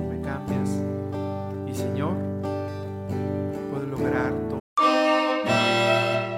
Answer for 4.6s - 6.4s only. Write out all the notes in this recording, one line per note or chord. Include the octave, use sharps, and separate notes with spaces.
C4 D#4 D6
A#2 G3 E5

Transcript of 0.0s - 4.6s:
me cambias. Y Señor, puedo lograr todo